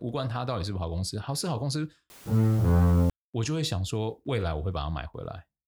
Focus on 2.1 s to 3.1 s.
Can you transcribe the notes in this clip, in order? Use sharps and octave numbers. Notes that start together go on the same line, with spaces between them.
A2
F2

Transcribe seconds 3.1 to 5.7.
我就会想说未来我会把它买回来，